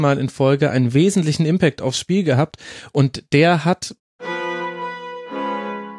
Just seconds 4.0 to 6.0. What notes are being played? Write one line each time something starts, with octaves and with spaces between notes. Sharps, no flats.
F3 B3 B4
B4
F3 G#3 C#4 B4